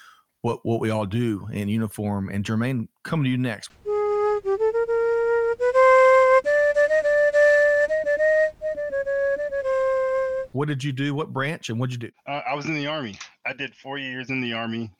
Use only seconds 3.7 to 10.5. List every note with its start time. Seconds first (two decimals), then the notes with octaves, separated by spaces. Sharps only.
3.86 G#4
4.45 G4
4.59 A4
4.73 A#4
4.87 A#4
5.60 B4
5.73 C5
6.45 D5
6.75 D5
6.89 D#5
7.03 D5
7.33 D5
7.89 D#5
8.05 D5
8.18 D#5
8.62 D#5
8.76 D5
8.91 C#5
9.06 C#5
9.38 D5
9.51 C#5
9.63 C5